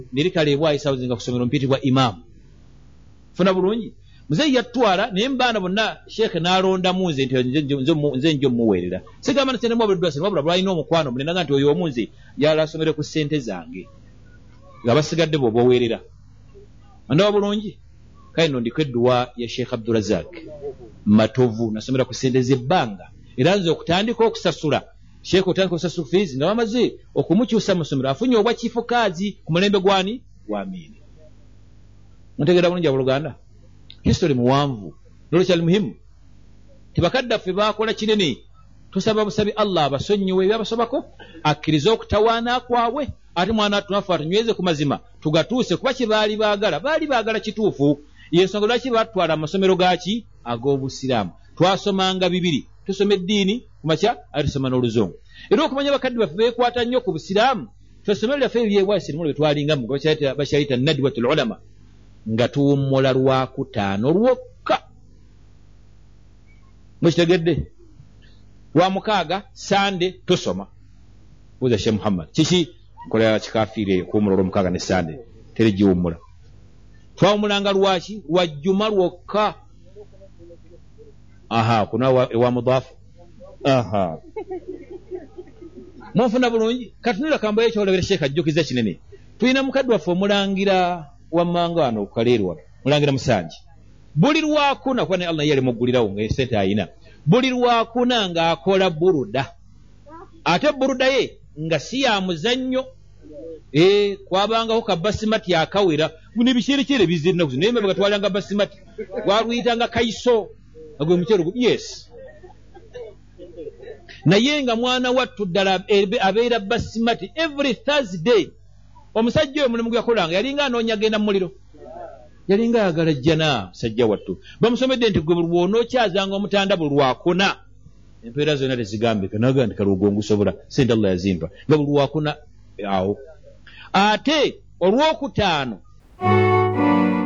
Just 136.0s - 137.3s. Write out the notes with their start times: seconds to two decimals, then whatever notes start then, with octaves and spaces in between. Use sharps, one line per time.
136.22 G#2 F#4 A4
136.74 F#3 A#3 D4 B4